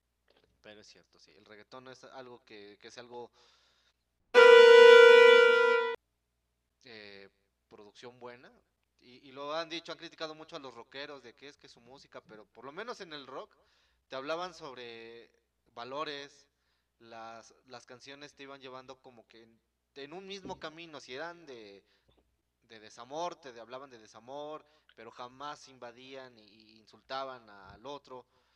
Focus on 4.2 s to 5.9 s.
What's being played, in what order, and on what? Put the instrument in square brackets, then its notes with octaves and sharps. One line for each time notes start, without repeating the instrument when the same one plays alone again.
[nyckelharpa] A#4 B4